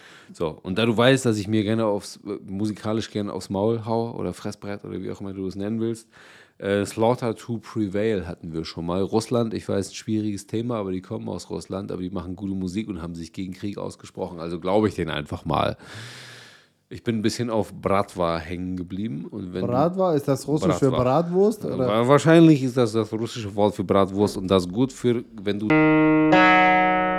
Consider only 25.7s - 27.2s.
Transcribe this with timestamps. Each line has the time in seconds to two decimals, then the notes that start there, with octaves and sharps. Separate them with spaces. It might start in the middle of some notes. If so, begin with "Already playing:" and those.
Already playing: D#3
26.32 F#3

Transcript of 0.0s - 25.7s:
So, und da du weißt, dass ich mir gerne aufs, äh, musikalisch gerne aufs Maul hau oder Fressbrett oder wie auch immer du es nennen willst, äh, Slaughter to Prevail hatten wir schon mal. Russland, ich weiß, ein schwieriges Thema, aber die kommen aus Russland, aber die machen gute Musik und haben sich gegen Krieg ausgesprochen. Also glaube ich denen einfach mal. Ich bin ein bisschen auf Bratwa hängen geblieben. Und wenn Bratwa, ist das russisch für. Bratwurst? Oder? Wa- Wahrscheinlich ist das das russische Wort für Bratwurst und das gut für, wenn du